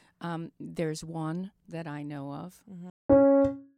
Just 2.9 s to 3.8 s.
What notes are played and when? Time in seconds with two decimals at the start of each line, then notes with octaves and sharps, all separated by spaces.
3.09 C#4